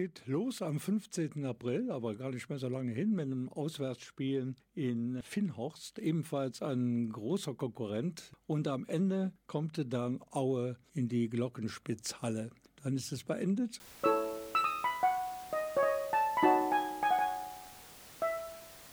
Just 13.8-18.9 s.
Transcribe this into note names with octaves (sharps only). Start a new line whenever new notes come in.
E4 A4 C#5 E6
E6
D#6
B5
F#5
D#5
C#5
D#5
A5
B5
D#4 F#4 C#5 A5
G#5
G#5
F#5
G#5
E5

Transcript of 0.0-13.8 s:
geht los am 15. April, aber gar nicht mehr so lange hin, mit einem Auswärtsspiel in Finnhorst, ebenfalls ein großer Konkurrent. Und am Ende kommt dann Aue in die Glockenspitzhalle. Dann ist es beendet